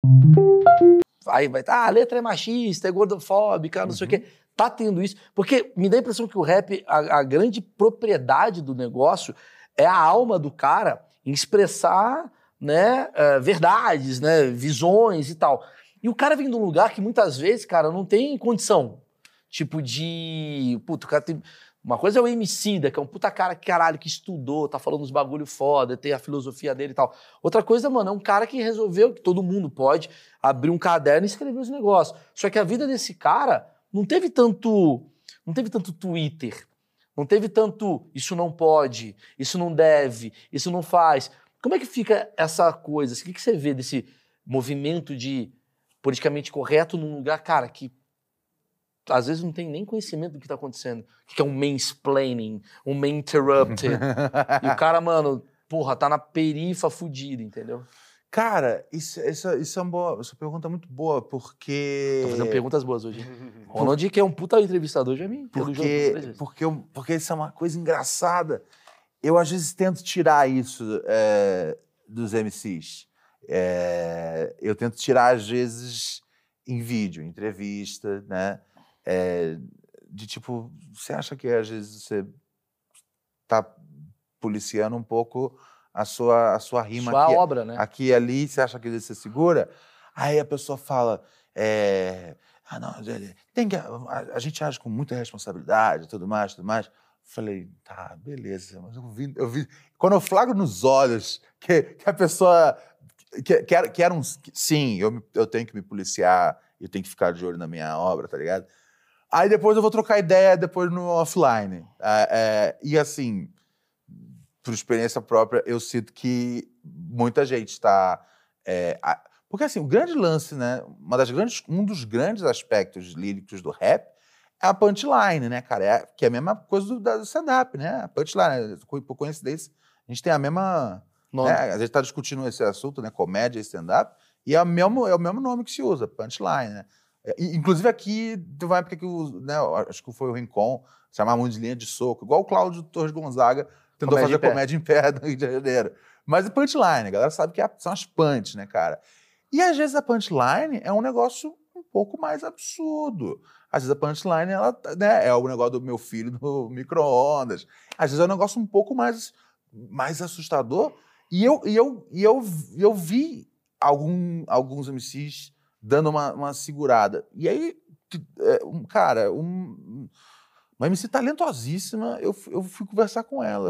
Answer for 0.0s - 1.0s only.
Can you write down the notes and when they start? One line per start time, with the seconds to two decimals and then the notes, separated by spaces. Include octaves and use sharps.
0.04 C3
0.24 D#3
0.37 G4
0.66 F5
0.81 F4